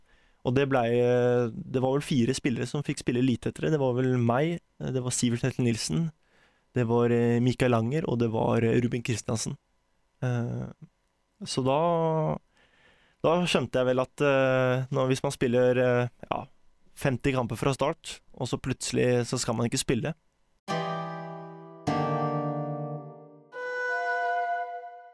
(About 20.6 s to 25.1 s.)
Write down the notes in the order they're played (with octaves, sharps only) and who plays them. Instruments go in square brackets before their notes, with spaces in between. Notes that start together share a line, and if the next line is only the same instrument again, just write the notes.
[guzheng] E3 G4 D5 D#5 G5 C6
D3 D#3 A#3 G4
[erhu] B4
[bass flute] F5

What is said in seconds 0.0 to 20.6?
og det blei Det var vel fire spillere som fikk spille lite etter det. Det var vel meg, det var Sivert Helte Nilsen, det var eh, Mikael Langer, og det var eh, Ruben Kristiansen. Eh, så da Da skjønte jeg vel at når, hvis man spiller ja, 50 kamper fra start, og så plutselig så skal man ikke spille,